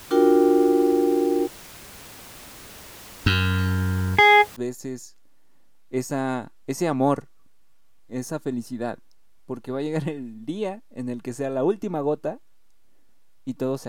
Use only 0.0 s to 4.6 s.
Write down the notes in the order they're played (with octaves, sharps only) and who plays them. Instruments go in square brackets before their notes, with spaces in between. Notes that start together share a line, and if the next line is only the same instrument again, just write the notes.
[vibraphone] D4 F4 F#4 A#4 G5
[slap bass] F#2
[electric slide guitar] G#4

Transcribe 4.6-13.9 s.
veces, esa, ese amor, esa felicidad, porque va a llegar el día en el que sea la última gota y todo se